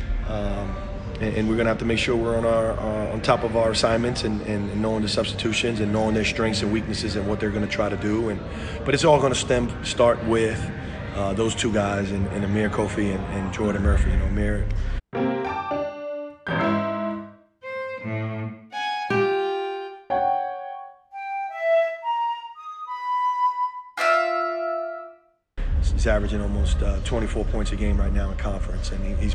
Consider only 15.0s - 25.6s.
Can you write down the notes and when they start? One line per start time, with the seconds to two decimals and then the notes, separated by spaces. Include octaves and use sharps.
15.13 C3 A#3 C4
15.45 G5 A5 D6
15.71 D4
16.47 A1 E2 G6
16.59 G#2 E4 E6 C7
17.62 C5
18.00 A2
18.72 F#5 G#5
19.10 F4 G4 G5
20.10 C#5 F#5 G5
21.12 G5
21.49 E5
22.03 A#5
22.57 D#6
22.87 B5
23.97 F4 D5 E5 F5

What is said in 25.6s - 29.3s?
He's averaging almost uh, 24 points a game right now in conference, and he, he's